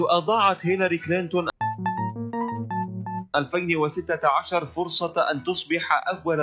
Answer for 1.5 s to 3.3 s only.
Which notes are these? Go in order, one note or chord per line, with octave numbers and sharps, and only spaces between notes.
A2 A5
F#3
A5
A2 A#5
A#3
A#3 A#5
B5
A#5
A2
F#3 A5
A2
F#3 A5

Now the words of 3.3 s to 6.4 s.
2016 فرصة أن تصبح أول